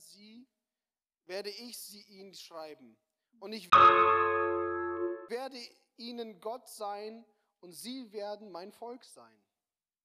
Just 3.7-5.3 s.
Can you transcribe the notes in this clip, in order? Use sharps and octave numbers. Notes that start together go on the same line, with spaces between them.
F4 A4 C#5 C#6 D#6